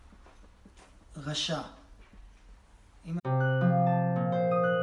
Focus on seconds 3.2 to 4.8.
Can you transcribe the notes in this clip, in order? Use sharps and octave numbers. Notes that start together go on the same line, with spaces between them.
C3
F#6
F3
A5
A#2
C5
D#6
F#6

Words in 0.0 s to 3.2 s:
רשע. אם